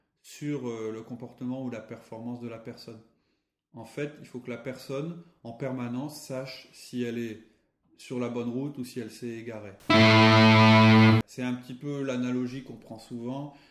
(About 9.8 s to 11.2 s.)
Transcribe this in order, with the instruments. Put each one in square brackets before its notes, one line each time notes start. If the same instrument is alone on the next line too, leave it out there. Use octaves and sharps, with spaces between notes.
[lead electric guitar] A2 E4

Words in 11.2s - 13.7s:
C'est un petit peu l'analogie qu'on prend souvent